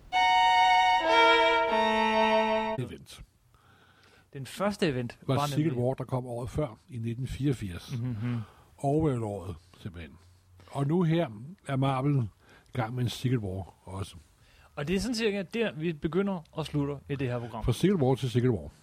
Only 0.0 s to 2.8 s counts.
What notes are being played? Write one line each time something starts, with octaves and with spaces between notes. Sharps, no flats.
F#5 A#5
E4 A#4
A3 A#5